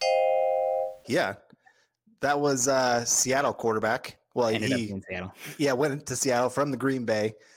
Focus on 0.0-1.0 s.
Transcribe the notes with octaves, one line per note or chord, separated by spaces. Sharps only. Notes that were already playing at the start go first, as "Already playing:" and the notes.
C5 D#5 F5 G5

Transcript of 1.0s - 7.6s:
Yeah. That was uh, Seattle quarterback. Well, Ended he, Seattle. yeah, went to Seattle from the Green Bay.